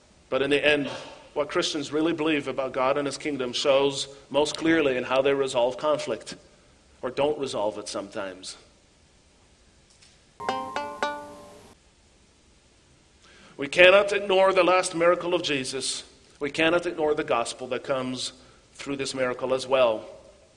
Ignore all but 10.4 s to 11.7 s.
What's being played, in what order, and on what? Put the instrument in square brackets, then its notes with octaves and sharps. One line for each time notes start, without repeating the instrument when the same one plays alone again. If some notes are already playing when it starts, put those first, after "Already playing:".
Already playing: [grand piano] A#5 C6
[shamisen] C4
D4
D4